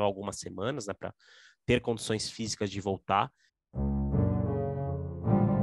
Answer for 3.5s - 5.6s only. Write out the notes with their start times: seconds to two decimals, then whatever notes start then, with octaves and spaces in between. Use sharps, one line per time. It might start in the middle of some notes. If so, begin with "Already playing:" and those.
3.74 C#2
4.10 F#1 F#2 A#2 D3
4.45 C#3
4.82 F2
5.22 A1 A#2 D3 F3 G3 G#3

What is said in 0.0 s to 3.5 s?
algumas semanas, né, para ter condições físicas de voltar.